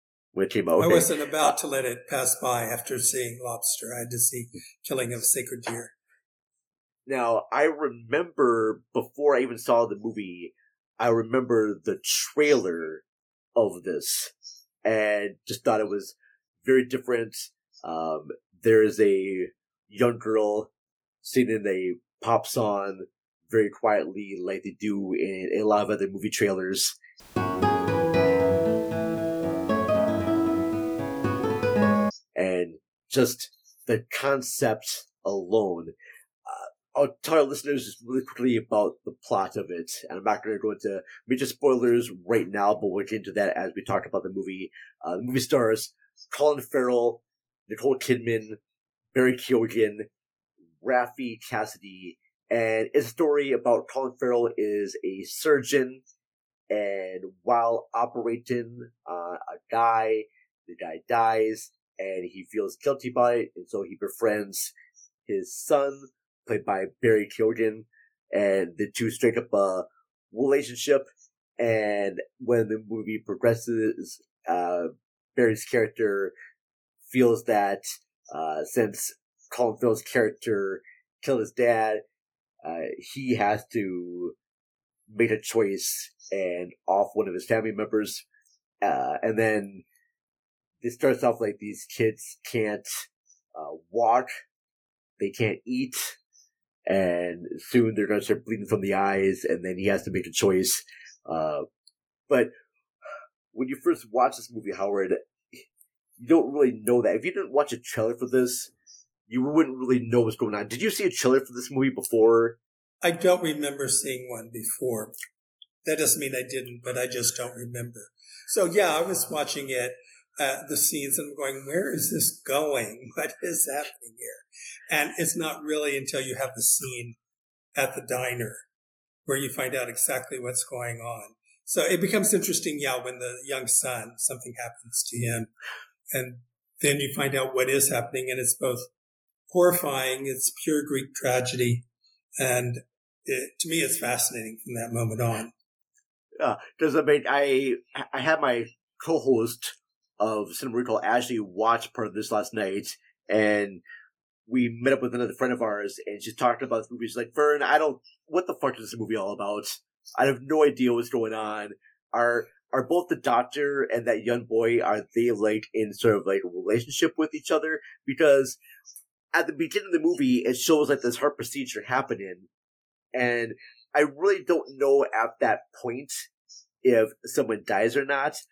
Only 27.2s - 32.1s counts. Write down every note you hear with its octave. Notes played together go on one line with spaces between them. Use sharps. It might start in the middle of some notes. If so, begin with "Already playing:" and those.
F#2 F#4
F#2 G#4
E3 B4
F#2 B4
E3
A3
E3
E3
F#2
A3 C#5
D#5
F#2
E4
F#2
E4
B3
B3
C#3
B3 F#4
A4
B3
B4
G#3
C#5